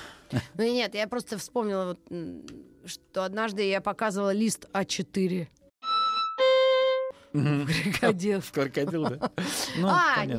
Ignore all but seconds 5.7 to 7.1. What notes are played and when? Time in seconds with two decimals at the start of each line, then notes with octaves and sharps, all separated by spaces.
5.85 E6
6.39 C5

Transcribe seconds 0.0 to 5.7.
Ну нет, я просто вспомнила, вот, что однажды я показывала лист А4.